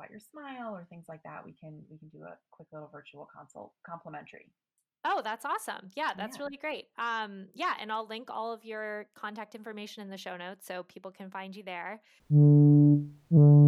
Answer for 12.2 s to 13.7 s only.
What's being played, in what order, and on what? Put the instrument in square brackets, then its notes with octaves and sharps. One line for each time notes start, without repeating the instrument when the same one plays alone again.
[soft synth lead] D3
E3
D3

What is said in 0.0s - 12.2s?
about your smile or things like that we can we can do a quick little virtual consult complimentary Oh, that's awesome. Yeah, that's Yeah. really great. Um, yeah, and I'll link all of your contact information in the show notes so people can find you there.